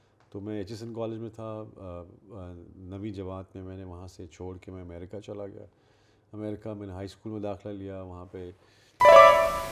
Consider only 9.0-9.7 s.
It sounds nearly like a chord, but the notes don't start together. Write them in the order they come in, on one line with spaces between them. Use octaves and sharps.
B5 D5 E5 C#5 D6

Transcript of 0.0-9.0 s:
تو میں ایچ ایس این کالج میں تھا نویں جماعت میں میں نے وہاں سے چھوڑ کے میں امریکہ چلا گیا امریکہ میں نے ہائی اسکول میں داخلہ لیا وہاں پہ